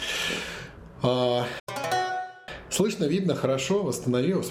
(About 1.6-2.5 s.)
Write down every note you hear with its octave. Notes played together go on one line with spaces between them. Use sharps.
G3
C#4
E3
F#4